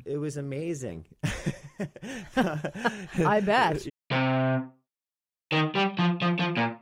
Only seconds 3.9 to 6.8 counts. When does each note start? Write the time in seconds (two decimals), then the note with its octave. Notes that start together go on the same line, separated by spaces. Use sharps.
4.12 C3
5.52 D#3
5.75 G3
5.99 F3
6.22 F3
6.39 F3
6.57 A#2